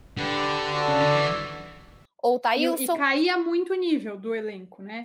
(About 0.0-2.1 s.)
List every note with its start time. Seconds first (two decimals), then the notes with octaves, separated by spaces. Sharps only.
0.18 D3 G4 B4 D5 F#5
0.72 D4 F#4 A4 D5
0.88 C#3
1.00 D3
1.13 E3